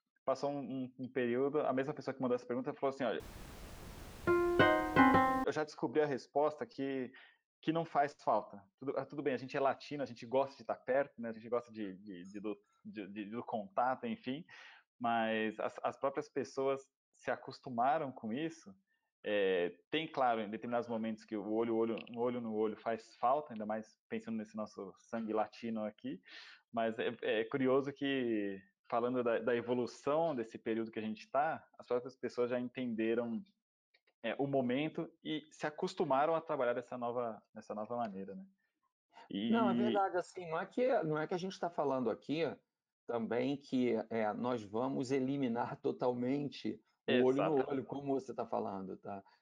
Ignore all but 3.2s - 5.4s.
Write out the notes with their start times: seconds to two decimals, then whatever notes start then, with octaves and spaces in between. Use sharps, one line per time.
4.27 F4
4.59 D#4 C5 F#5
4.96 C4 C#4 B4 C5
5.14 C4